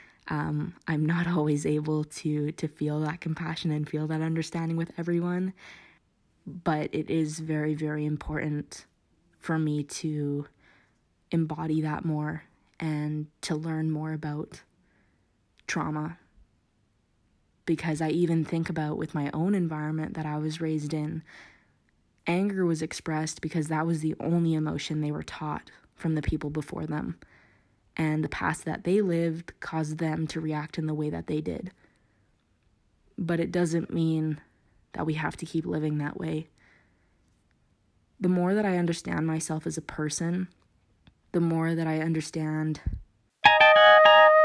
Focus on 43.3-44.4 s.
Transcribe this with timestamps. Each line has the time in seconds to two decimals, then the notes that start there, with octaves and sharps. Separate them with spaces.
43.45 D#5 G#5 A#5
43.60 G5 A5
43.76 F#5 G#5
44.05 G#5 A#5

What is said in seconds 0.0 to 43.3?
Um, I'm not always able to to feel that compassion and feel that understanding with everyone, but it is very very important for me to embody that more and to learn more about trauma. Because I even think about with my own environment that I was raised in, anger was expressed because that was the only emotion they were taught from the people before them. And the past that they lived caused them to react in the way that they did. But it doesn't mean that we have to keep living that way the more that I understand myself as a person, the more that I understand